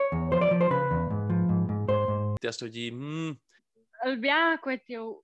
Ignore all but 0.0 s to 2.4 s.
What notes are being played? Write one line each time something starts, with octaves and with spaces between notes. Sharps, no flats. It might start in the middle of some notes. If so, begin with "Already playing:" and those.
Already playing: C#5
E2
F3 C5
D5
F3
C5
C#3 B4
E2
G#2
F3
G#2
G#2
G#2 C5
G#2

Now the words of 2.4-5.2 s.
der sto di hm. Il bia quetio